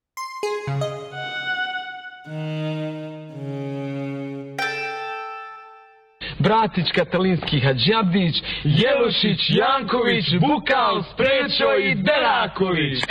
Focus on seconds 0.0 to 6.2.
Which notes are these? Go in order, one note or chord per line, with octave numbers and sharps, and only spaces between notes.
C6
G#4
C#3
D#5
F#5
D#3
C#3
A4 G5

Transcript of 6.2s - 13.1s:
Bratić Katalinski Hadžabdić, Jelušić, Janković, Bukal, Sprečo i Deraković.